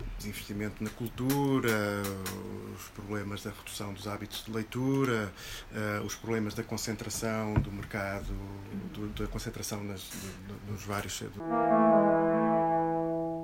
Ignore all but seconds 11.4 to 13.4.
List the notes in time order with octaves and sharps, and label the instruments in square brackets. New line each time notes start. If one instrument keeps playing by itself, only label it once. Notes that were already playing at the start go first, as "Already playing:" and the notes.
Already playing: [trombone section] E3
[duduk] A#3
A3
G#3
A3